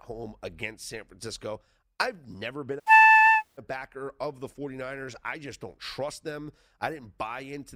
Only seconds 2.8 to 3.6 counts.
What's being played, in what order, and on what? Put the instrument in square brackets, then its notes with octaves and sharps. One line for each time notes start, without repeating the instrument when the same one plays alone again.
[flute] A5